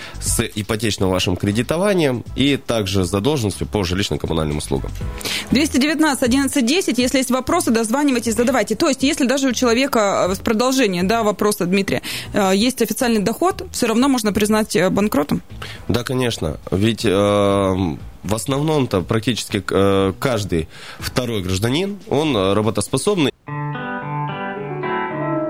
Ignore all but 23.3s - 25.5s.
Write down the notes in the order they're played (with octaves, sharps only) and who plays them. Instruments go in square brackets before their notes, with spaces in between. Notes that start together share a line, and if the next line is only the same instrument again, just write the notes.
[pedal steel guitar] D3
G3 B3
D3
G3 B3
[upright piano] G4
[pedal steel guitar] D3 [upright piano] G#4
[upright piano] F#4
[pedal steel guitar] F#3 A3 C4 E4 [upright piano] F#4
[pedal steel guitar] D3 [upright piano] D#4
[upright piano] E4
D#4